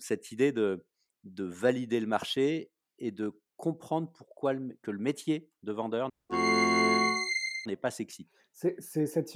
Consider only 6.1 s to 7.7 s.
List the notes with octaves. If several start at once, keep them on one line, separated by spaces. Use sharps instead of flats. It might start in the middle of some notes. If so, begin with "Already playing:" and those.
F2 A3 F#4 C7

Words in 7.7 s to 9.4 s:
n'est pas sexy. C'est cette